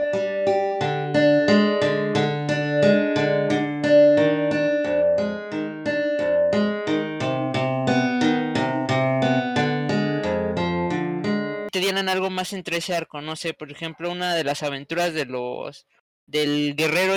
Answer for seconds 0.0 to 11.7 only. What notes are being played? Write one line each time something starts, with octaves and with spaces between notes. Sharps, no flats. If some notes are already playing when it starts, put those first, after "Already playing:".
Already playing: D4
G3
G4
D3
D4
G#3
D3
D3
D4
G#3
D3
D3
D4
D#3
D4
F2
G#3
D#3
D4
F2
G#3
D#3
C3
C3
B3
D#3
C3
C3
B3
D3
G#3
F2
F3
D3
G#3